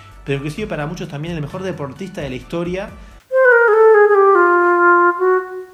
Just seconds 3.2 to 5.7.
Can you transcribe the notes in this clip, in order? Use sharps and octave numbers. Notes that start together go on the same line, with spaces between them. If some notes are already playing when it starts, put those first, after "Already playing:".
C5
B4
A#4
G#4
A4
G#4
G#4
G4
F4
F#4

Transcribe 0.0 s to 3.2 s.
pero inclusive para muchos también el mejor deportista de la historia,